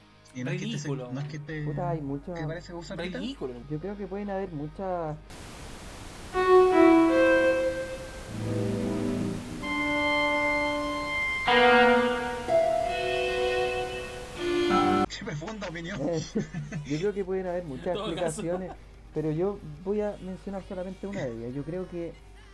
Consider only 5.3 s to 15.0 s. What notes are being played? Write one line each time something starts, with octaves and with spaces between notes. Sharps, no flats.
F#4
E4
C5
A2 E3 G3 B3 D#4
D4 C6
A#3 B3 F#6
E5 F5
F#4 B4 C5
D4 F4
G2 F#5 E6